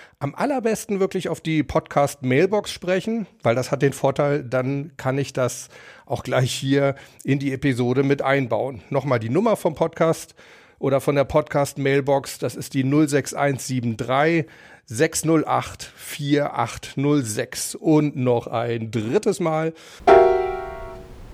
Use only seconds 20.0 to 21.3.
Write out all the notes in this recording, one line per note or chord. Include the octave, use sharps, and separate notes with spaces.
F#4 G4 A#4 E5 F5 G5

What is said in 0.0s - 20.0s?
am allerbesten wirklich auf die Podcast-Mailbox sprechen, weil das hat den Vorteil, dann kann ich das auch gleich hier in die Episode mit einbauen. Nochmal die Nummer vom Podcast oder von der Podcast-Mailbox, das ist die 06173 608 4806 und noch ein drittes Mal